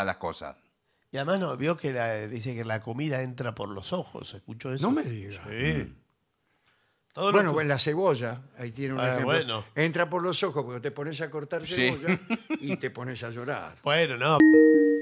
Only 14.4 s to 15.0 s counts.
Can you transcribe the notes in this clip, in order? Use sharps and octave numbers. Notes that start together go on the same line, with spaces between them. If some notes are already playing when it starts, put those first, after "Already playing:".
Already playing: D#4 A#6
A#4
D4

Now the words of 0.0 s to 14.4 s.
las cosas? Y además no, vio que la- dice que la comida entra por los ojos. ¿Escuchó eso? No me diga. Sí. Todo Bueno, que- bueno, la cebolla, ahí tiene un Ah, ejemplo. bueno. Entra por los ojos porque te pones a cortar Sí. cebolla y te pones a llorar. Bueno, no,